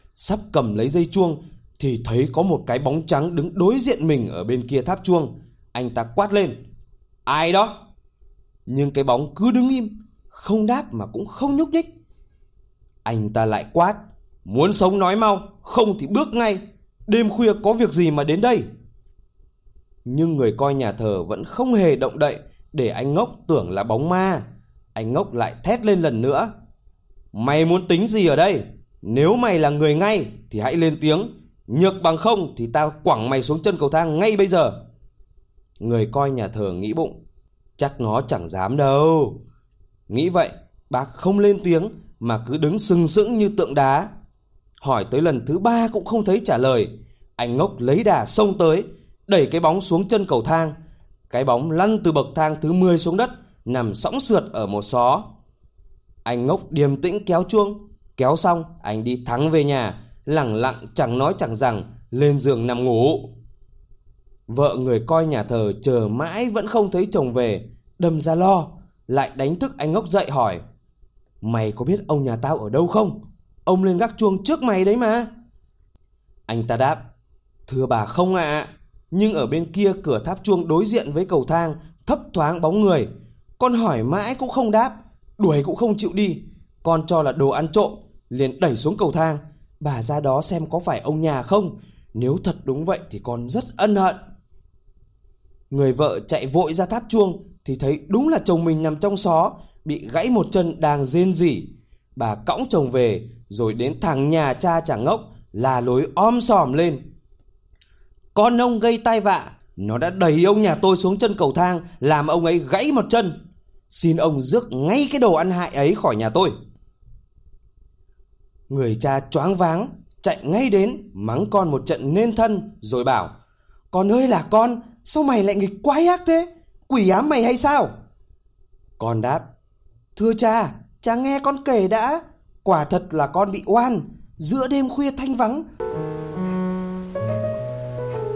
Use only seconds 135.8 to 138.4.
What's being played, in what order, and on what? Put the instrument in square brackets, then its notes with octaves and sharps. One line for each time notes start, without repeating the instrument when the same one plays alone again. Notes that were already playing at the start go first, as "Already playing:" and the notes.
Already playing: [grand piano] F#4 A4 B4
[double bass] D#3
F#3
[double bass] A2 [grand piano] C#5
[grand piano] D#5
D#5
[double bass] B2
[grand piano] B4
A4
G#4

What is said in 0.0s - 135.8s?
sắp cầm lấy dây chuông thì thấy có một cái bóng trắng đứng đối diện mình ở bên kia tháp chuông. Anh ta quát lên. Ai đó? Nhưng cái bóng cứ đứng im, không đáp mà cũng không nhúc nhích. Anh ta lại quát. Muốn sống nói mau, không thì bước ngay. Đêm khuya có việc gì mà đến đây? Nhưng người coi nhà thờ vẫn không hề động đậy để anh ngốc tưởng là bóng ma. Anh ngốc lại thét lên lần nữa. Mày muốn tính gì ở đây? Nếu mày là người ngay thì hãy lên tiếng Nhược bằng không thì tao quẳng mày xuống chân cầu thang ngay bây giờ. Người coi nhà thờ nghĩ bụng. Chắc nó chẳng dám đâu. Nghĩ vậy, bác không lên tiếng mà cứ đứng sừng sững như tượng đá. Hỏi tới lần thứ ba cũng không thấy trả lời. Anh ngốc lấy đà xông tới, đẩy cái bóng xuống chân cầu thang. Cái bóng lăn từ bậc thang thứ 10 xuống đất, nằm sõng sượt ở một xó. Anh ngốc điềm tĩnh kéo chuông, kéo xong anh đi thắng về nhà lẳng lặng chẳng nói chẳng rằng, lên giường nằm ngủ. Vợ người coi nhà thờ chờ mãi vẫn không thấy chồng về, đâm ra lo, lại đánh thức anh ngốc dậy hỏi. Mày có biết ông nhà tao ở đâu không? Ông lên gác chuông trước mày đấy mà. Anh ta đáp, thưa bà không ạ, nhưng ở bên kia cửa tháp chuông đối diện với cầu thang, thấp thoáng bóng người. Con hỏi mãi cũng không đáp, đuổi cũng không chịu đi. Con cho là đồ ăn trộm, liền đẩy xuống cầu thang, Bà ra đó xem có phải ông nhà không Nếu thật đúng vậy thì con rất ân hận Người vợ chạy vội ra tháp chuông Thì thấy đúng là chồng mình nằm trong xó Bị gãy một chân đang rên rỉ Bà cõng chồng về Rồi đến thằng nhà cha chàng ngốc là lối om sòm lên. Con ông gây tai vạ, nó đã đẩy ông nhà tôi xuống chân cầu thang, làm ông ấy gãy một chân. Xin ông rước ngay cái đồ ăn hại ấy khỏi nhà tôi. Người cha choáng váng, chạy ngay đến, mắng con một trận nên thân, rồi bảo, Con ơi là con, sao mày lại nghịch quái ác thế? Quỷ ám mày hay sao? Con đáp, Thưa cha, cha nghe con kể đã, quả thật là con bị oan. Giữa đêm khuya thanh vắng,